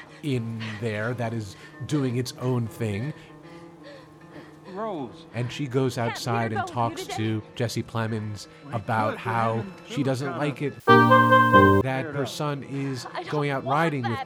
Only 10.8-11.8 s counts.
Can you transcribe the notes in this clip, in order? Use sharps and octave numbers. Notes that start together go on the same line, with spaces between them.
A#2 A#3 D4 G4 A#4
C5
C5
G2 G3 D4 G4 A#4 C5